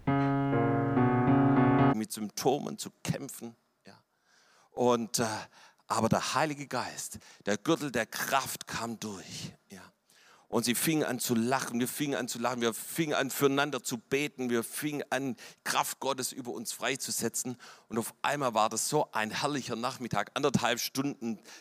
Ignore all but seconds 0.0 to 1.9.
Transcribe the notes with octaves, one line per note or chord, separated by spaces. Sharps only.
C#3
A#2
B2
C#3
B2
C#3